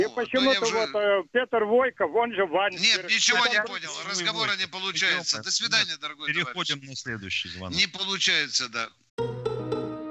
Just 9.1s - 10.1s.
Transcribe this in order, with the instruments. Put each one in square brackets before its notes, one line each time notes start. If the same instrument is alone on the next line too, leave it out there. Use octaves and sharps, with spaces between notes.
[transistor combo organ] B2 [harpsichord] A#4
[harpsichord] A4
[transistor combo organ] D#4
[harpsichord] A4